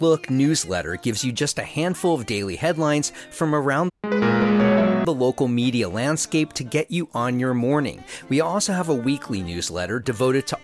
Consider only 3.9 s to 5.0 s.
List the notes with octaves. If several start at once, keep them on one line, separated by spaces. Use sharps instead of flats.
G#3
B4
A#2 A#4
G#3 B4
B2 C#5
F#3 E5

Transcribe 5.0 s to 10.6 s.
the local media landscape to get you on your morning. We also have a weekly newsletter devoted to